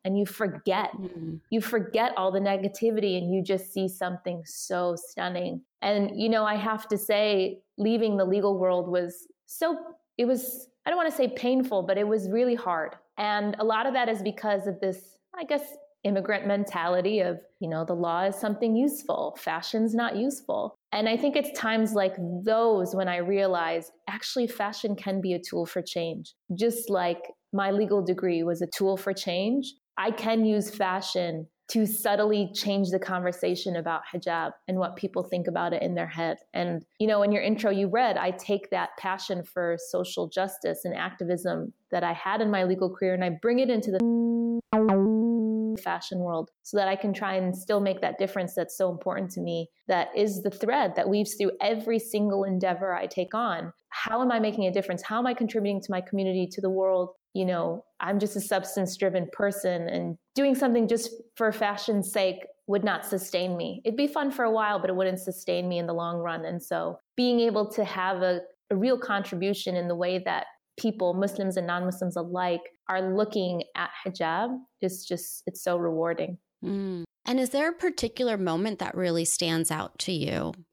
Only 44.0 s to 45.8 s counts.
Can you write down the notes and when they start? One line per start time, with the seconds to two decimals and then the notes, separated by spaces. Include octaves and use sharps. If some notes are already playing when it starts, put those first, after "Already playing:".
Already playing: A#3
44.73 A3
44.89 G3
45.06 A3
45.22 A#3
45.39 A3